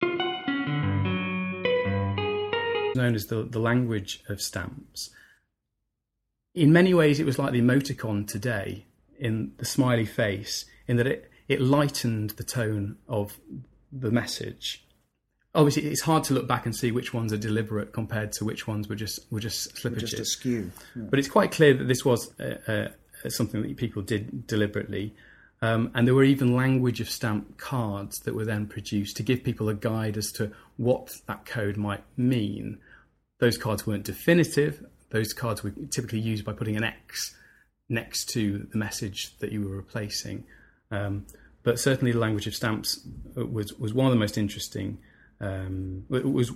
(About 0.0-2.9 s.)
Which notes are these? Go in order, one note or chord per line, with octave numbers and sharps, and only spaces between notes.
F4
F#5
C#4
D3
G2
F#3
B4
G2
G#4
A#4
G#4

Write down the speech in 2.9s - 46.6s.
known as the, the language of stamps. In many ways, it was like the emoticon today in the smiley face, in that it, it lightened the tone of the message. Obviously, it's hard to look back and see which ones are deliberate compared to which ones were just were just slippages. Just askew. Yeah. But it's quite clear that this was uh, uh, something that people did deliberately. Um, and there were even language of stamp cards that were then produced to give people a guide as to what that code might mean. Those cards weren't definitive. Those cards were typically used by putting an X next to the message that you were replacing. Um, but certainly, the language of stamps uh, was was one of the most interesting. Um, was